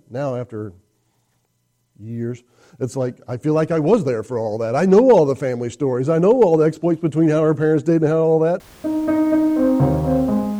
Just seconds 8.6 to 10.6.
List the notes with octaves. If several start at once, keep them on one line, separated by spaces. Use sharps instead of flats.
D#4
D#4
D#4
C4
D#2
C4
G#3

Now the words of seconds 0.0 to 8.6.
Now, after years, it's like I feel like I was there for all that. I know all the family stories. I know all the exploits between how our parents did and how all that.